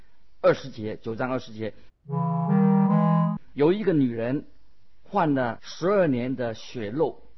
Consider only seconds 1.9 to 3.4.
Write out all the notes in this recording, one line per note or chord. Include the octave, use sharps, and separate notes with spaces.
C#3 E3
D#3 G3
E3 G#3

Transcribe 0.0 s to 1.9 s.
二十节九章二十节，